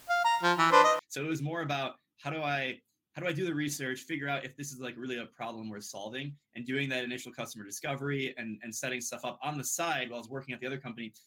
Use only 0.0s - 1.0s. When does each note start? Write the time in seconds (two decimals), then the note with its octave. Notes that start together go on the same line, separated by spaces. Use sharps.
0.10 F5
0.24 A#5
0.42 F3
0.58 E3
0.72 D4 B4 C5
0.83 D#5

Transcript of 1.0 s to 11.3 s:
So it was more about how do I how do I do the research, figure out if this is like really a problem worth solving, and doing that initial customer discovery and, and setting stuff up on the side while I was working at the other company.